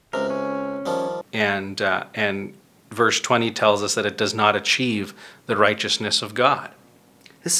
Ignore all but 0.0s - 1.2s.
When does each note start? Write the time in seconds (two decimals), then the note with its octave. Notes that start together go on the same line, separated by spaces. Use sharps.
0.13 C#2 C3 A#4
0.30 C#4
0.86 D#3 F3 G3